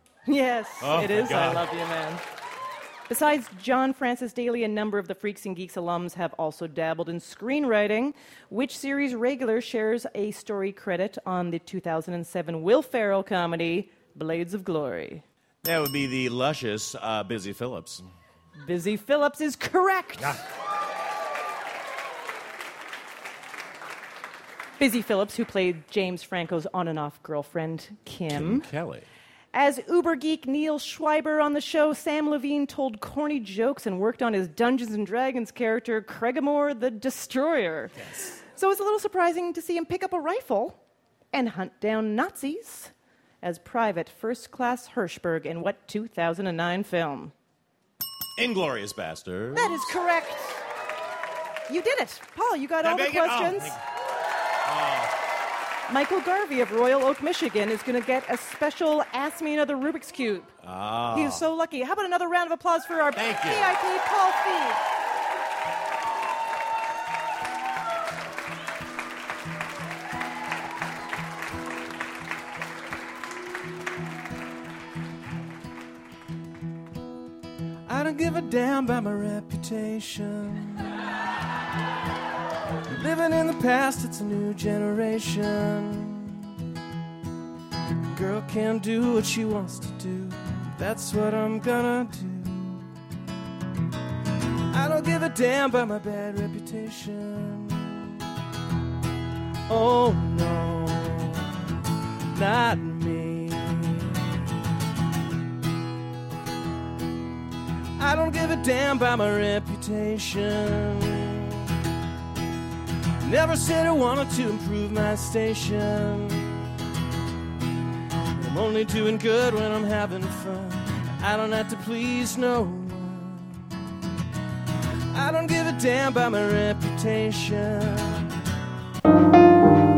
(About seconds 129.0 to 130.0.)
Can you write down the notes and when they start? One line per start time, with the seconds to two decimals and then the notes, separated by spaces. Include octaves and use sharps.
129.05 G2 F3 D#4
129.19 D#4
129.33 F4
129.63 G2 D#3 G3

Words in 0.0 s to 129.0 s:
Yes, Oh, it my. I love you, man. Besides John Francis Daly, a number of the Freaks and Geeks alums have also dabbled in screenwriting. Which series regular shares a story credit on the 2007 Will Ferrell comedy Blades of Glory? That would be the luscious uh, Busy Phillips. Busy Phillips is correct. Busy Phillips, who played James Franco's on and off girlfriend, Kim. Kelly. As Uber geek Neil Schweiber on the show, Samm Levine told corny jokes and worked on his Dungeons and Dragons character, Cregamore the Destroyer. Yes. So it's a little surprising to see him pick up a rifle and hunt down Nazis as Private First Class Hirschberg in what 2009 film? Inglorious Bastard. That is correct. You did it. Paul, you got Did I all the make it? Oh, questions. thank- Oh. Michael Garvey of Royal Oak, Michigan is going to get a special Ask Me Another Rubik's Cube. Ah. He is so lucky. How about another round of applause for our Thank you. VIP Paul Feig? I don't give a damn about my reputation. Living in the past, it's a new generation. Girl can do what she wants to do. That's what I'm gonna do. I don't give a damn about my bad reputation. Oh no, not me. I don't give a damn about my reputation. Never said I wanted to improve my station. I'm only doing good when I'm having fun. I don't have to please no one. I don't give a damn about my reputation.